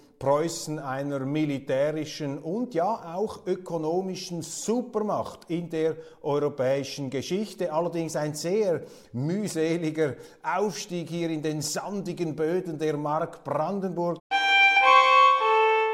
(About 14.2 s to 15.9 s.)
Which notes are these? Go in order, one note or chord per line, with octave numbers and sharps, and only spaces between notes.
G5
C5 C#6
A4